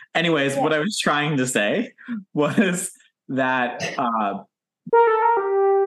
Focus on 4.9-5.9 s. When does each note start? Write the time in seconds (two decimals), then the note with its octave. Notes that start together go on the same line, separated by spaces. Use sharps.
4.93 A#4
5.07 A4
5.22 A#4
5.37 G4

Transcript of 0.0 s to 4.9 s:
Anyways, what I was trying to say was that uh,